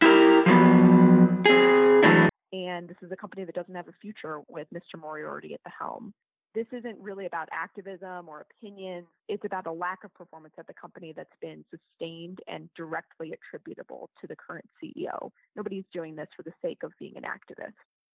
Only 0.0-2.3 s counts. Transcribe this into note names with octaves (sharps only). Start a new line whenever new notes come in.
E4 G4 A#4
F3 F#3 B3
C4 G#4
E3 F#3 A3 D4 E4